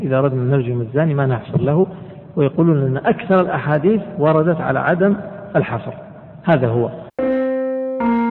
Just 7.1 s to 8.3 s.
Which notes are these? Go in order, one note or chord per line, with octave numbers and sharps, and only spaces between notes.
C4
A#3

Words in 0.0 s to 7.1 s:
إذا أردنا نرجم الزاني ما نحفر له. ويقولون أن أكثر الأحاديث وردت على عدم الحفر. هذا هو.